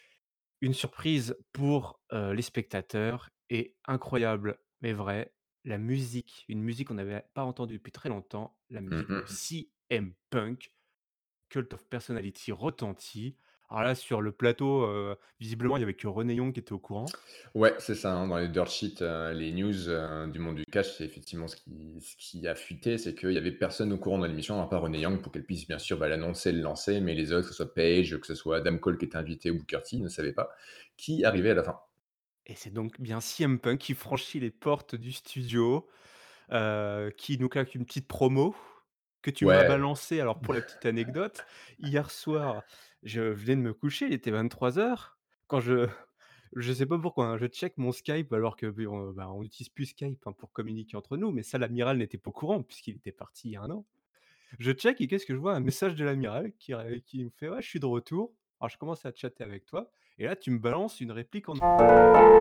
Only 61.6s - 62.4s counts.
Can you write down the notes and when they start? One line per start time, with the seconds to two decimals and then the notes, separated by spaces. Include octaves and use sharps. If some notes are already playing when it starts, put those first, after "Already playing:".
Already playing: F3
61.79 A#2 A4
61.89 B4
61.96 A#4
62.14 F3 G#3 A4